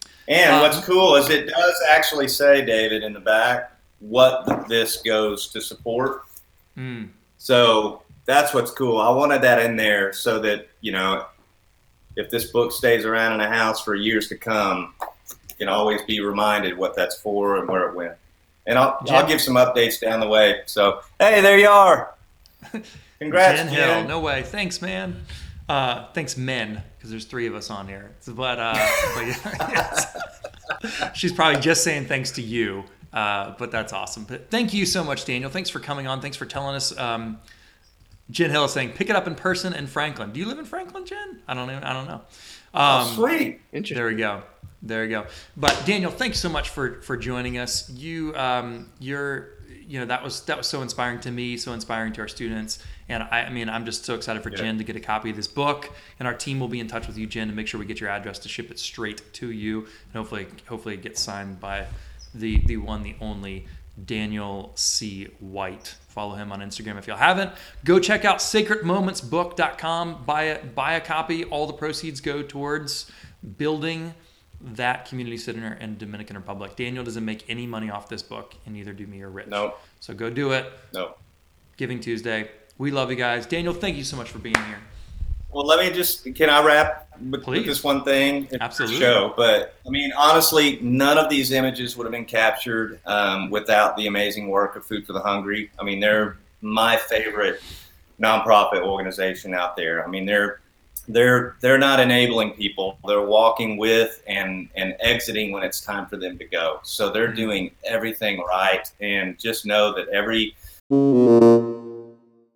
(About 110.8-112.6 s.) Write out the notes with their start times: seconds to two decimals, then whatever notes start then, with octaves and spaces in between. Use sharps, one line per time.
110.91 C#3
111.13 B2
111.27 A#2
111.41 A#2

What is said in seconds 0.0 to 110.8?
And Um, what's cool is it does actually say, David, in the back, what this goes to support. Mm. So that's what's cool. I wanted that in there so that, you know, if this book stays around in the house for years to come, you can always be reminded what that's for and where it went. And I'll, I'll give some updates down the way. So, hey, there you are. Congrats, Jen. Hill. No way. Thanks, man. Uh, thanks, men, because there's three of us on here. So, But, uh, but yeah, yes. she's probably just saying thanks to you. Uh, but that's awesome. But thank you so much, Daniel. Thanks for coming on. Thanks for telling us. Um, Jen Hill is saying, pick it up in person in Franklin. Do you live in Franklin, Jen? I don't know. I don't know. Um, Oh, sweet. Interesting. There we go. There we go. But Daniel, thanks so much for for joining us. You um you're you know that was that was so inspiring to me, so inspiring to our students. And I, I mean, I'm just so excited for Yeah. Jen to get a copy of this book. And our team will be in touch with you, Jen, to make sure we get your address to ship it straight to you. And hopefully, hopefully it gets signed by the the one, the only Daniel C. White. Follow him on Instagram if you haven't. Go check out sacredmomentsbook.com. Buy a buy a copy. All the proceeds go towards building that community center in Dominican Republic. Daniel doesn't make any money off this book, and neither do me or Rich. Nope. So go do it. No. Giving Tuesday. We love you guys. Daniel, thank you so much for being here. Well, let me just can I wrap with, Please. with this one thing? Absolutely. Show, but I mean, honestly, none of these images would have been captured um, without the amazing work of Food for the Hungry. I mean, they're my favorite nonprofit organization out there. I mean, they're they're they're not enabling people; they're walking with and and exiting when it's time for them to go. So they're Mhm. doing everything right, and just know that every